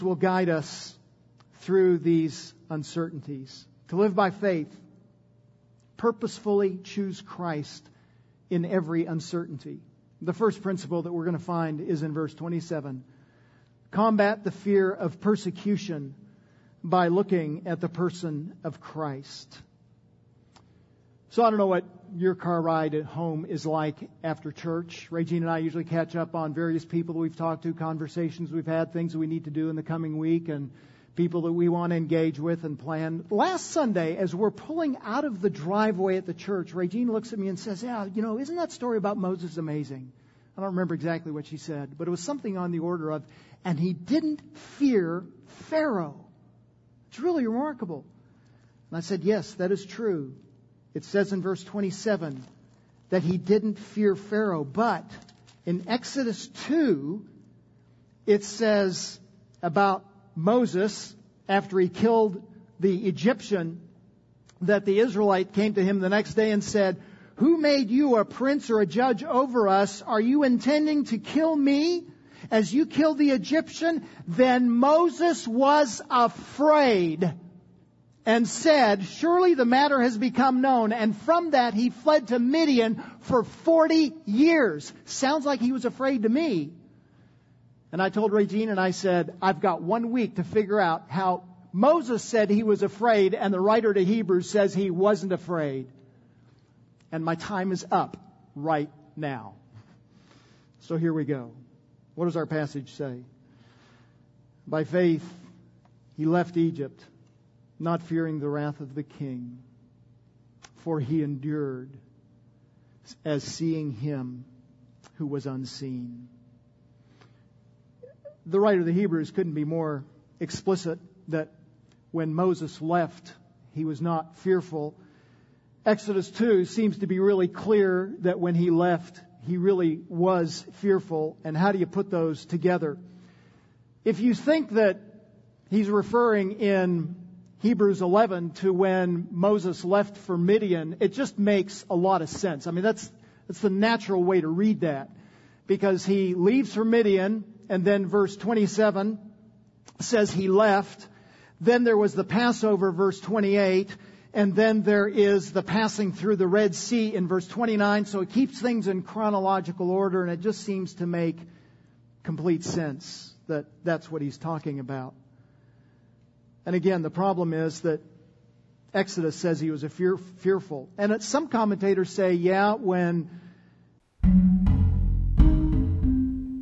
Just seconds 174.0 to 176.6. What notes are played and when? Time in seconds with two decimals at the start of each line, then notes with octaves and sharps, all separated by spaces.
174.23 F#3 G3
174.66 F1
175.37 C#3 D#4
175.72 F2
176.03 C4